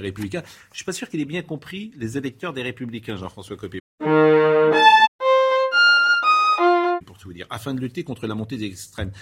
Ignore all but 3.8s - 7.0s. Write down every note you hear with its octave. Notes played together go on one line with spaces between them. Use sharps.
D#3
A5
C5
F6
D#6
F4